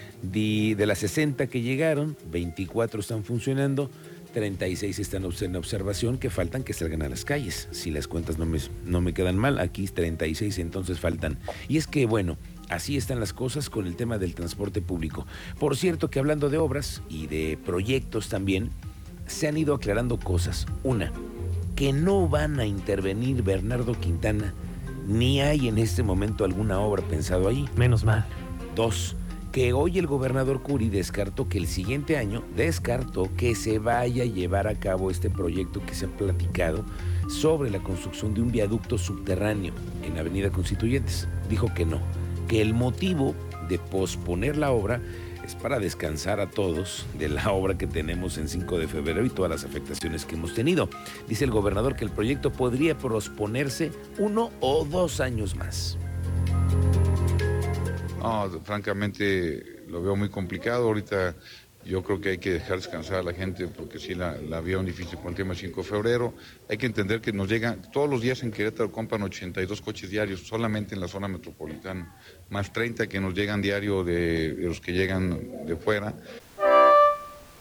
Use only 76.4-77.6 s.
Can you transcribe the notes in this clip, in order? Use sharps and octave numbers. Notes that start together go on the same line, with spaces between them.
C4 E4 G4 D5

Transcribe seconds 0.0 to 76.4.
de, de las 60 que llegaron, 24 están funcionando, 36 están en observación, que faltan que salgan a las calles. Si las cuentas no me, no me quedan mal, aquí 36 entonces faltan. Y es que, bueno, así están las cosas con el tema del transporte público. Por cierto que hablando de obras y de proyectos también, se han ido aclarando cosas. Una, que no van a intervenir Bernardo Quintana, ni hay en este momento alguna obra pensado ahí. Menos mal. Dos, que hoy el gobernador Curi descartó que el siguiente año, descartó que se vaya a llevar a cabo este proyecto que se ha platicado sobre la construcción de un viaducto subterráneo en Avenida Constituyentes. Dijo que no, que el motivo de posponer la obra para descansar a todos de la obra que tenemos en 5 de febrero y todas las afectaciones que hemos tenido. Dice el gobernador que el proyecto podría posponerse uno o dos años más. No, francamente lo veo muy complicado. Ahorita yo creo que hay que dejar descansar a la gente porque sí la, la vieron difícil con el tema del 5 de febrero. Hay que entender que nos llegan, todos los días en Querétaro compran 82 coches diarios solamente en la zona metropolitana, más 30 que nos llegan diario de, los que llegan de fuera.